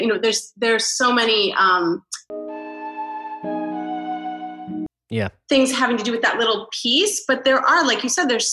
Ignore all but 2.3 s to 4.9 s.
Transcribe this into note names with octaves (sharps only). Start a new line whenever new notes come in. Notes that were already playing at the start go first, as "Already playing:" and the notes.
Already playing: B3 D#4 G#4 D#5
A5
F#3 B3 D#4 G#4 D#5 G#5
F#5
F#3 A3 D#4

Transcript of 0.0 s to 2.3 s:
You know, there's there's so many um,